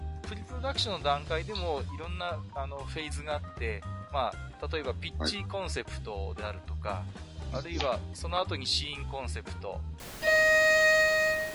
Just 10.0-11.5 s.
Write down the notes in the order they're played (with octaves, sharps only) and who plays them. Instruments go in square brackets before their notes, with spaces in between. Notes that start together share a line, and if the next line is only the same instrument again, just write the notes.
[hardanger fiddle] D#5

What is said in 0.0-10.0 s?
プリプロダクションの段階でもいろんなあのフェーズがあって、まあ、例えばピッチコンセプトであるとか、あるいはその後にシーンコンセプト、